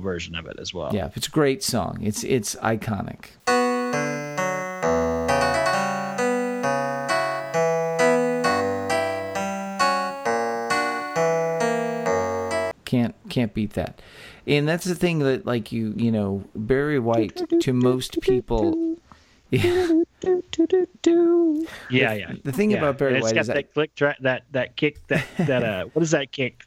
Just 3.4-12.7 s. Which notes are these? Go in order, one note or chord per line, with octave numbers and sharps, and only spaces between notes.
B3 F#4
D3
F#3
E2
C#3 G4
F#4
E4
F#4
G3
B3
C#3
E4 F#4
E3
B3 E4
G2 F#4
E4 G4
G3
C#4 F#4
A#2
D4 F#4
E3
A#3
F#2
E4